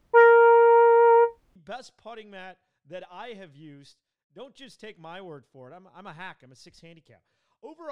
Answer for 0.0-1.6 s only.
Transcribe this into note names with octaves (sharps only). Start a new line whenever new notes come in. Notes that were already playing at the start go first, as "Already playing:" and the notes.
A#4